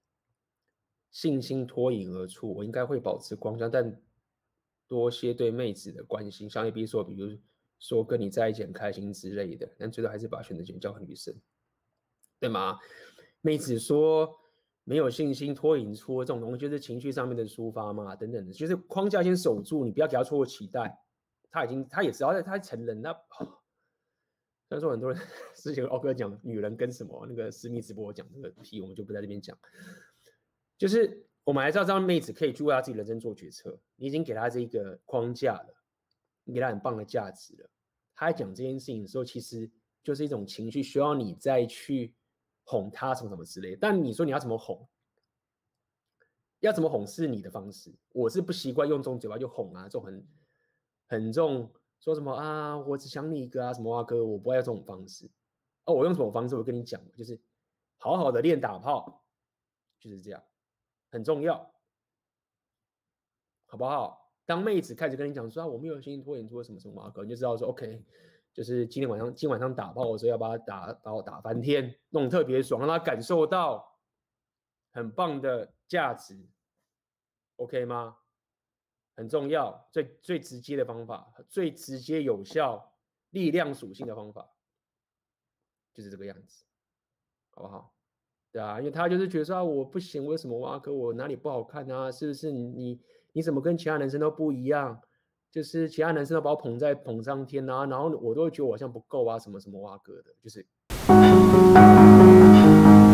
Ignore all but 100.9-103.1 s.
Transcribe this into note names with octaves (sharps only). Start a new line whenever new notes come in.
G#2 F#4 F#5
F#3
F#3
G#2 F#4 F#5
G#2
F#3
G#2
D#3
G#2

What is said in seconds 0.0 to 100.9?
信心脱颖而出，我应该会保持光鲜，但多些对妹子的关心。像 A B 说，比如 说跟你在一起很开心之类的，但最后还是把选择权交给女生，对吗？妹子说没有信心脱颖出这种东西，就是情绪上面的抒发嘛，等等的，就是框架先守住，你不要给他错误期待。他已经，他也知道，他成人那。虽然说很多人之前奥哥讲女人跟什么那个私密直播讲这个屁，我们就不在这边讲。就是我们还是要让妹子可以去为她自己人生做决策。你已经给她这一个框架了，你给她很棒的价值了。她在讲这件事情的时候，其实就是一种情绪，需要你再去哄她什么什么之类。但你说你要怎么哄？要怎么哄是你的方式。我是不习惯用这种嘴巴就哄啊，这种很很重。说什么啊？我只想你一个啊？什么啊哥？我不爱这种方式。哦，我用什么方式？我跟你讲，就是好好的练打炮，就是这样，很重要，好不好？当妹子开始跟你讲说啊，我没有心情拖延，做什么什么啊哥，你就知道说 OK，就是今天晚上今晚上打炮的时候要把他打把我打翻天，弄特别爽，让他感受到很棒的价值，OK 吗？很重要，最最直接的方法，最直接有效力量属性的方法，就是这个样子，好不好？对啊，因为他就是觉得说啊，我不行，为什么挖哥我哪里不好看啊？是不是你你你怎么跟其他男生都不一样？就是其他男生都把我捧在捧上天啊，然后我都会觉得我好像不够啊，什么什么挖哥的，就是